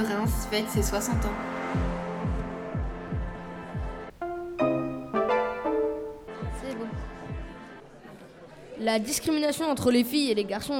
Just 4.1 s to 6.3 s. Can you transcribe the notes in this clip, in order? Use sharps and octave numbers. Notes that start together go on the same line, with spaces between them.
F4
C#3 C4 E4 D#5 D#6
A3 G4 D5 E5
B4 F5 A5 B5 D6
D4 D#4 A4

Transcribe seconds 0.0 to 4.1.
Reims fête ses 60 ans.